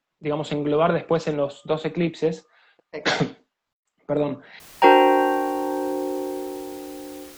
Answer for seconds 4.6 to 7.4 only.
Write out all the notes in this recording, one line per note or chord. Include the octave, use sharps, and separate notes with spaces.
D4 F#4 A#4 C5 G5 A#5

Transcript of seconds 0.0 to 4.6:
digamos, englobar después en los dos eclipses. Perdón,